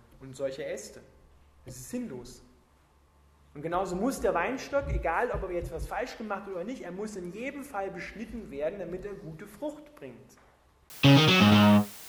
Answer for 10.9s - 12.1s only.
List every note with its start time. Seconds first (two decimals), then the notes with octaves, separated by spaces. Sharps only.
11.04 C#3
11.16 D#3
11.28 F#3
11.40 G#2
11.52 G#2